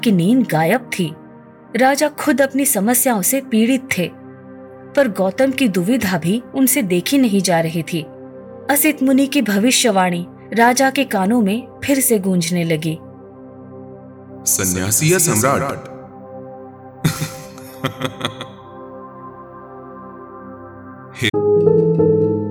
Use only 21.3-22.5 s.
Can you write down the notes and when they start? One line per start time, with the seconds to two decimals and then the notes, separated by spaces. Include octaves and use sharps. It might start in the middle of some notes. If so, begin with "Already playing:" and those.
21.33 G#2 G#4
21.55 E3
21.66 A4
21.77 E3
21.98 G#2 A4
22.20 G#2